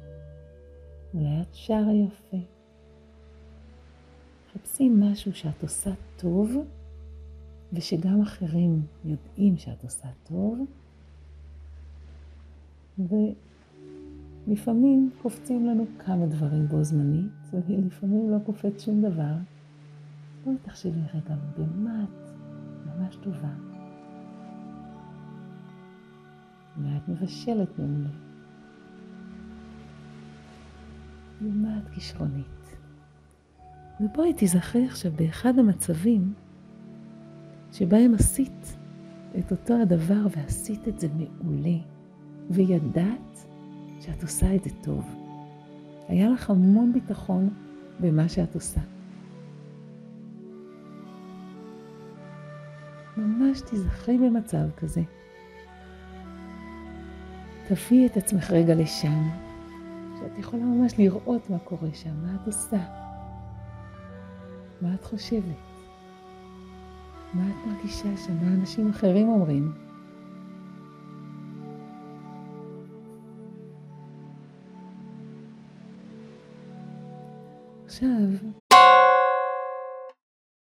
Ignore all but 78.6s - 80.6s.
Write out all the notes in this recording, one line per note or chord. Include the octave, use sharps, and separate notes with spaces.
C5 C#5 F#5